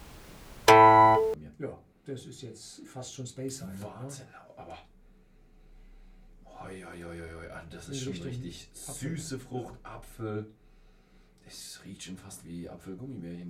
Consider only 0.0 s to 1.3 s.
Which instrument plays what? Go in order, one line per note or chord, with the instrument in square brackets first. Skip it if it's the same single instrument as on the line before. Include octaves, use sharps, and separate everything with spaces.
[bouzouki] A2 [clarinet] B5